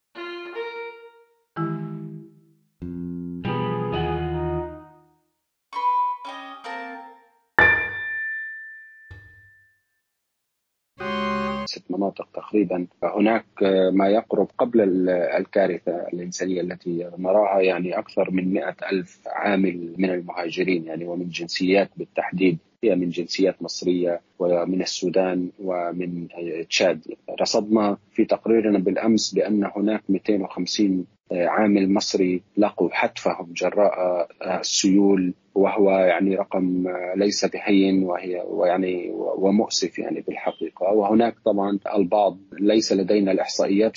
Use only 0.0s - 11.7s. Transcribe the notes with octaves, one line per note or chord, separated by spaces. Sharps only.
F4
A#4
D#3 E3 G#3 E4 G4
F2
B2 E3 F3 G3 B3 G#4
D#2 D#3 E3 F4 D#5 F#5
D#4
B4 C6 C#6
C#4 G4 D#5
A#3 C4 A#4 A5
A6 D7
C#2 F#4 G4 C#5 C6 D#6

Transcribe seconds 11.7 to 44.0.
ست مناطق تقريبا. هناك ما يقرب قبل الكارثة الإنسانية التي نراها يعني أكثر من مئة ألف عامل من المهاجرين يعني ومن جنسيات بالتحديد. هي من جنسيات مصرية ومن السودان ومن تشاد. رصدنا في تقريرنا بالأمس بأن هناك 250 عامل مصري لقوا حتفهم جراء السيول وهو يعني رقم ليس بهين وهي ويعني ومؤسف يعني بالحقيقة. وهناك طبعا البعض ليس لدينا الإحصائيات